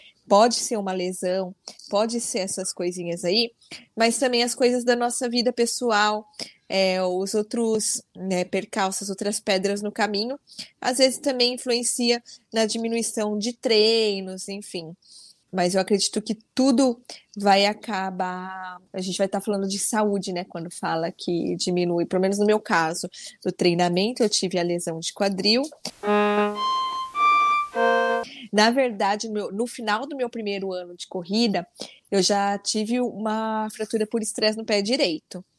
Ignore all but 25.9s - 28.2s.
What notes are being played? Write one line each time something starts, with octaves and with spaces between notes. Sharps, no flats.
G#3
C6
D6
A#3 C5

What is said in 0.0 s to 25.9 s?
pode ser uma lesão, pode ser essas coisinhas aí, mas também as coisas da nossa vida pessoal, é, os outros né, percalços, outras pedras no caminho, às vezes também influencia na diminuição de treinos, enfim. Mas eu acredito que tudo vai acabar. A gente vai estar falando de saúde, né? Quando fala que diminui, pelo menos no meu caso, do treinamento, eu tive a lesão de quadril.